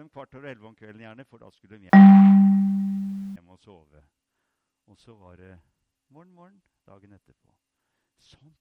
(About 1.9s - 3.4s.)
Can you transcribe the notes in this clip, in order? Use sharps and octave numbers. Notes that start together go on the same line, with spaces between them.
G3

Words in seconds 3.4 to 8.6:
hjem og sove. Og så var det morgen, morgen dagen etterpå. Sånn,